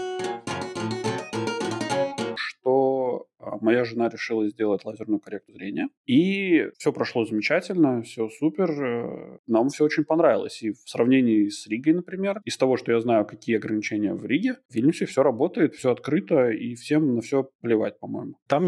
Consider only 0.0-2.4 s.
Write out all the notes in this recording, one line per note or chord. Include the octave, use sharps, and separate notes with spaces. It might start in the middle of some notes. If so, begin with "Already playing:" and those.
Already playing: F#4
A#2 F#3
F#2 C#3 F3 F4
F#4
A2 F3 F4
F#4
F2 C3 F#3 A4
D#5
A2 F3 A#4
A#4
A2 F3 F#4
F4
D#4
F#2 C#3 F#3 C#4
A2 F#3 A#3